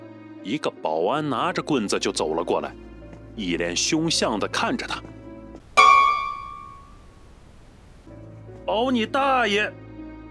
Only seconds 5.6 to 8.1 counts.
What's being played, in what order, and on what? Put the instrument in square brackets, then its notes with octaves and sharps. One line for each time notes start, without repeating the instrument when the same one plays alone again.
[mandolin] C#6 D6